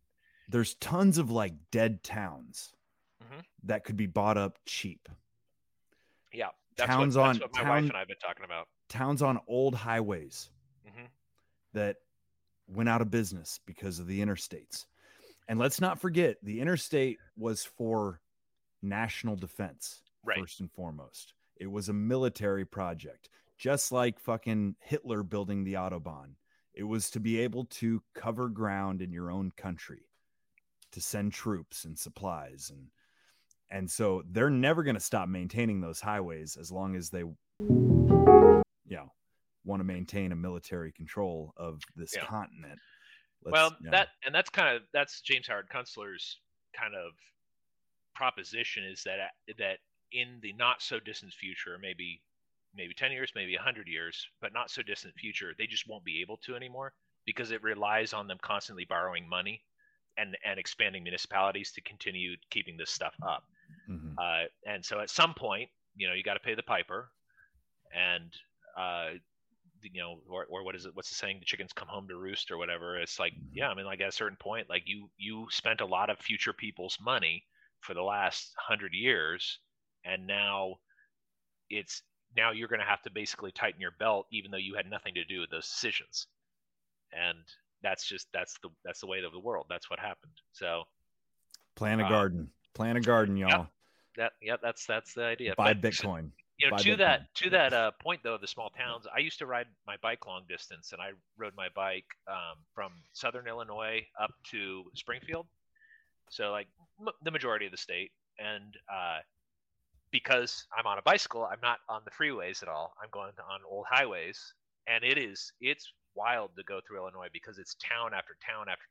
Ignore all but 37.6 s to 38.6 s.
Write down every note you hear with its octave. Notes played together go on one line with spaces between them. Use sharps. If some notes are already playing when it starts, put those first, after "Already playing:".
Already playing: G#3
B2
E2
E2 G4
G#3 F#4 G#4
G#4 A#4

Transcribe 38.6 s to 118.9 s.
know, want to maintain a military control of this yeah. continent. Let's, well, you know. that and that's kind of that's James Howard Kunstler's kind of proposition is that that in the not so distant future, maybe maybe 10 years, maybe 100 years, but not so distant future, they just won't be able to anymore because it relies on them constantly borrowing money and and expanding municipalities to continue keeping this stuff up. Mm-hmm. Uh, and so at some point, you know, you got to pay the piper, and uh, you know, or, or what is it? What's the saying? The chickens come home to roost, or whatever. It's like, mm-hmm. yeah, I mean, like at a certain point, like you you spent a lot of future people's money for the last hundred years, and now it's now you're going to have to basically tighten your belt, even though you had nothing to do with those decisions. And that's just that's the that's the way of the world. That's what happened. So, plant a uh, garden. Plant a garden, y'all. Yep. That yep, that's that's the idea. Buy but, Bitcoin. You know, Buy to Bitcoin. that to that uh, point though, the small towns. I used to ride my bike long distance, and I rode my bike um, from Southern Illinois up to Springfield, so like m- the majority of the state. And uh, because I'm on a bicycle, I'm not on the freeways at all. I'm going on old highways, and it is it's wild to go through Illinois because it's town after town after